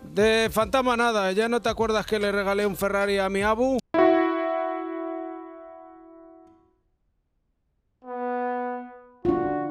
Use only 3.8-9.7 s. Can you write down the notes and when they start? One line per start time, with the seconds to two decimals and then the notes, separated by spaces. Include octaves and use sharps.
3.94 E4 F#4
8.05 B3
9.25 D4 F4 F#4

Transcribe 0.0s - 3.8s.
De fantasma nada, ¿ya no te acuerdas que le regalé un Ferrari a mi abu?